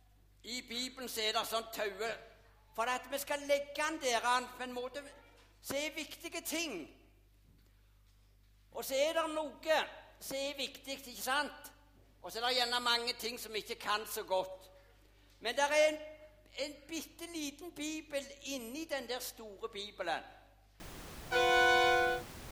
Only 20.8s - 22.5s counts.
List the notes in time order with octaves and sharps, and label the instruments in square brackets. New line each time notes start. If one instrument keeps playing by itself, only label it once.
[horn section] F4 B4 F#5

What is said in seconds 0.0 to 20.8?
i Bibelen så er det sånn taue For at vi skal legge den der på en måte som er viktige ting. Og så er det noe som er viktig, ikke sant? Og så er det gjerne mange ting som vi ikke kan så godt. Men det er en, en bitte liten bibel inni den der store bibelen.